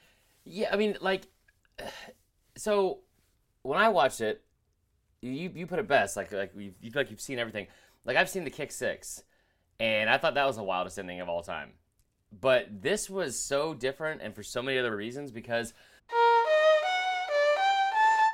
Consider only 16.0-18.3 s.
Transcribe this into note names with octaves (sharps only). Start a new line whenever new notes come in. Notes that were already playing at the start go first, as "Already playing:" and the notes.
A#4
D#5
F#5
D5
G5
A5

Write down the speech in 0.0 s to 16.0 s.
Yeah, I mean, like, so when I watched it, you you put it best. Like like you, you feel like you've seen everything. Like I've seen the kick six, and I thought that was the wildest ending of all time. But this was so different, and for so many other reasons, because